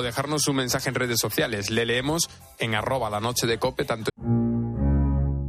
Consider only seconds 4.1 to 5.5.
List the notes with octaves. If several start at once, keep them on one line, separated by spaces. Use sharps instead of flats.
A#1 A#2
C#2 C#3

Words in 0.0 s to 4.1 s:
dejarnos su mensaje en redes sociales. Le leemos en arroba la noche de cope, tanto